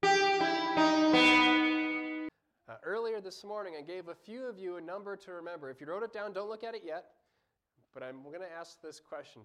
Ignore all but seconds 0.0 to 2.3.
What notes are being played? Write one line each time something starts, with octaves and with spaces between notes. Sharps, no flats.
G4
E4
D#4
B3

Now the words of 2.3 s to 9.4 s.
Uh, earlier this morning, I gave a few of you a number to remember. If you wrote it down, don't look at it yet, but I'm going to ask this question.